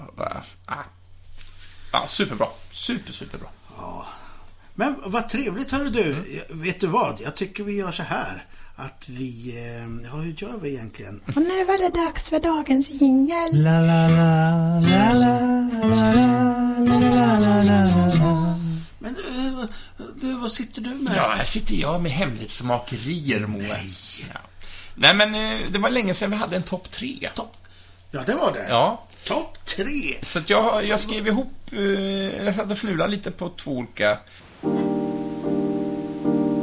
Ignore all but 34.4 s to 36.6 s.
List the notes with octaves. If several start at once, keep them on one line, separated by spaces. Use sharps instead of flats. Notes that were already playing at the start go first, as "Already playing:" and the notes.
D#3 G3 A#3 D4
D#3 G3 A#3 D4
D#3 G3 A#3 D4